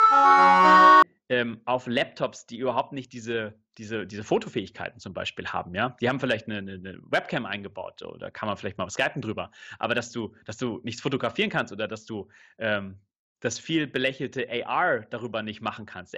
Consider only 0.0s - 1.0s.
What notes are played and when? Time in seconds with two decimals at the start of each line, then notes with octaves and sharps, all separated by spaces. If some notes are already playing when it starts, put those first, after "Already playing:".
Already playing: A4
0.11 C#4
0.24 F#4
0.37 F#3
0.63 D#4 F#4